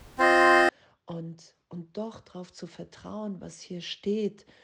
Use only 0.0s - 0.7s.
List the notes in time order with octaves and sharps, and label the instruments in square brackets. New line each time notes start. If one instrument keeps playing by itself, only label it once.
[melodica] C4 F4 C5 D#5